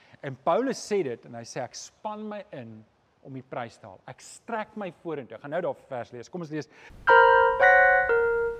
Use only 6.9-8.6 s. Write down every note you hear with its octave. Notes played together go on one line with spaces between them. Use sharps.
A#4 C5 A#5 B5 F6 G6
C5 C#5 F#5 F#6 A#6 B6
A#4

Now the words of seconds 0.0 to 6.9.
En Paulus sê dit en hy sê ek span my in om die prys te haal. Ek strek my vorentoe. Ek gaan nou daar vers lees. Kom ons lees.